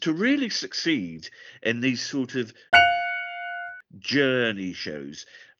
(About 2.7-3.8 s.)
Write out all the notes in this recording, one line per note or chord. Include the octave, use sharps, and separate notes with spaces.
F5 F#6 C#7 F7